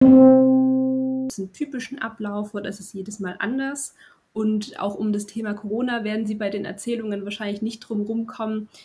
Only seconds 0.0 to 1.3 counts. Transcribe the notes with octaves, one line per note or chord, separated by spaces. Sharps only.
C4